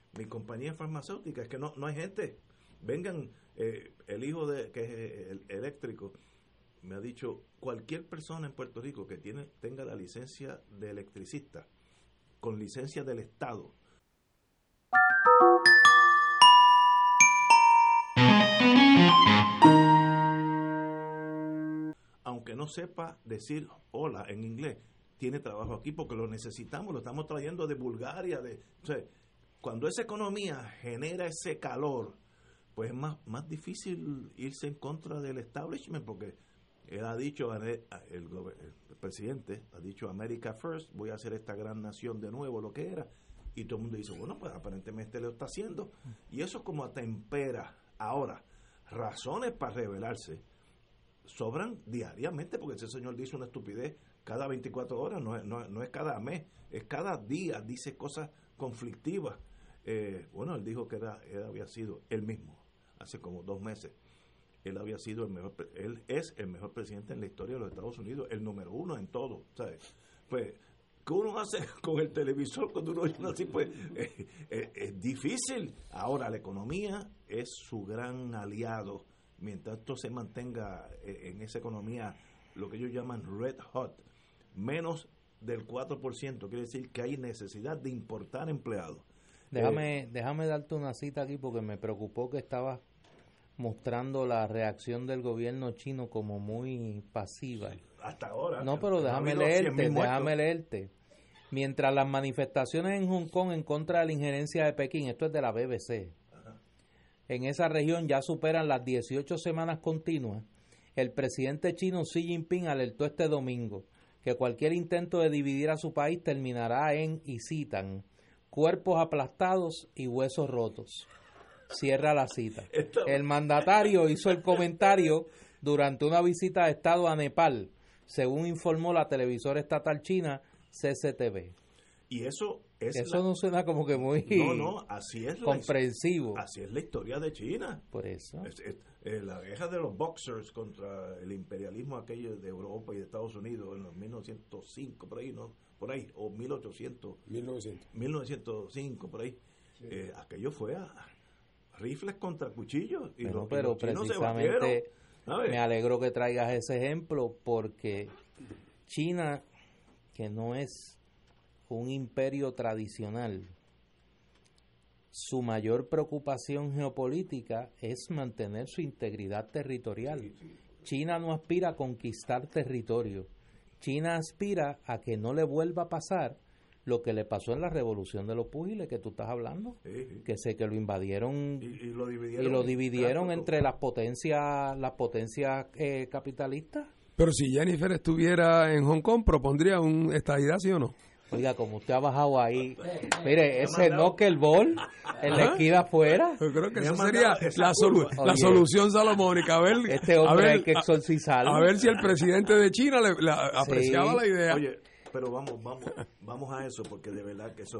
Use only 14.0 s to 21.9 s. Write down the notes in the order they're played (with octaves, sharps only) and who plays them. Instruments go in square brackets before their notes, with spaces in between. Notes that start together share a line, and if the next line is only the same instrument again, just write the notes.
[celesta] F#5 D6 F6 A6
G6
B4 A#5 D#6 E6
F4 B4 F#5 C#6
[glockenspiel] A6
D6
B5
D7
A#5
[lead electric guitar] B2
G#3
D#5
B3
C#4
F3
C6
G#2
[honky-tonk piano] D#3 A#5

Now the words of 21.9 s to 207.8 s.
aunque no sepa decir hola en inglés, tiene trabajo aquí porque lo necesitamos, lo estamos trayendo de Bulgaria, de, cuando esa economía genera ese calor, pues es más, más difícil irse en contra del establishment porque él ha dicho, el, el, presidente ha dicho America First, voy a hacer esta gran nación de nuevo, lo que era, y todo el mundo dice, bueno, pues aparentemente lo está haciendo, y eso es como atempera. Ahora, razones para rebelarse sobran diariamente, porque ese señor dice una estupidez cada 24 horas, no es, no, es cada mes, es cada día, dice cosas conflictivas. Eh, bueno, él dijo que era, él había sido él mismo, hace como dos meses, él había sido el mejor, él es el mejor presidente en la historia de los Estados Unidos, el número uno en todo, ¿sabes? Pues, ¿qué uno hace con el televisor cuando uno oye así? Pues eh, eh, es difícil. Ahora, la economía es su gran aliado. Mientras esto se mantenga eh, en esa economía, lo que ellos llaman red hot, menos del 4%, quiere decir que hay necesidad de importar empleados. Déjame, déjame darte una cita aquí porque me preocupó que estabas mostrando la reacción del gobierno chino como muy pasiva. hasta ahora. No, pero déjame leerte, déjame leerte. Mientras las manifestaciones en Hong Kong en contra de la injerencia de Pekín, esto es de la BBC, en esa región ya superan las 18 semanas continuas, el presidente chino Xi Jinping alertó este domingo que cualquier intento de dividir a su país terminará en, y citan, cuerpos aplastados y huesos rotos. Cierra la cita. El mandatario hizo el comentario durante una visita de Estado a Nepal, según informó la televisora estatal china CCTV. Y eso es Eso no suena como que muy no, no, así es comprensivo. así es la historia de China. Por eso. Eh, la guerra de los boxers contra el imperialismo aquello de Europa y de Estados Unidos en los 1905, por ahí, ¿no? Por ahí, o 1800. 1900. 1905, por ahí. Eh, aquello fue a, rifles contra cuchillos. Y pero precisamente me alegro que traigas ese ejemplo porque China, que no es un imperio tradicional, su mayor preocupación geopolítica es mantener su integridad territorial. China no aspira a conquistar territorio. China aspira a que no le vuelva a pasar lo que le pasó en la revolución de los púgiles que tú estás hablando, que sé que lo invadieron y, lo dividieron, entre las potencias las potencias eh, capitalistas. Pero si Jennifer estuviera en Hong Kong, propondría un estadidad, ¿sí o no? Oiga, como usted ha bajado ahí, mire, ese no que el bol en la esquina afuera. Yo creo que esa sería la, la solución salomónica. A ver, este hombre hay que exorcizarlo. A, ver si el presidente de China le, apreciaba la idea. Oye, pero vamos, vamos, vamos a eso, porque de verdad que eso